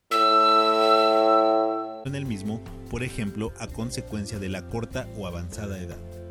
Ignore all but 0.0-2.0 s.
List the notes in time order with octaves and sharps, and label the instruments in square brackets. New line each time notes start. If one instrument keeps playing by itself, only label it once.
[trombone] A2 [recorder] E6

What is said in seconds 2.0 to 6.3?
en el mismo, por ejemplo, a consecuencia de la corta o avanzada edad.